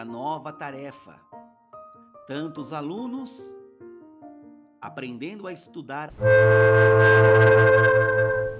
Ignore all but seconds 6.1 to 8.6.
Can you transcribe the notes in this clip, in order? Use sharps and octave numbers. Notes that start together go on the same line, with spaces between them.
A2 C5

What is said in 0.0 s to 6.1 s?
nova tarefa. Tanto os alunos aprendendo a estudar